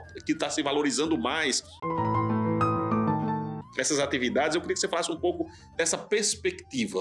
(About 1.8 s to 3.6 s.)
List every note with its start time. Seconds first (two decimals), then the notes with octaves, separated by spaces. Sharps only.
1.82 E3 C6
1.90 B5
1.98 A2 A#5
2.05 B5
2.14 A2 C6
2.30 A3
2.45 E3
2.60 A2 D#6
2.76 A2
2.91 A3 D6
3.07 D#3 A5
3.22 A3
3.28 A5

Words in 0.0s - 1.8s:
que está se valorizando mais